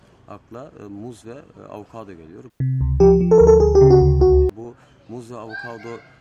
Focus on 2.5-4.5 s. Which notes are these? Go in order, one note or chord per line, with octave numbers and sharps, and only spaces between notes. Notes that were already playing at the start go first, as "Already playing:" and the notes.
C3
C#2
F3 G4
F3
A4
D2 A#4
A4
D2 G#4
G4
C#3
F#4
D2
C#2 F#4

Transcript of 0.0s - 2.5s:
akla e, muz ve e, avokado geliyor.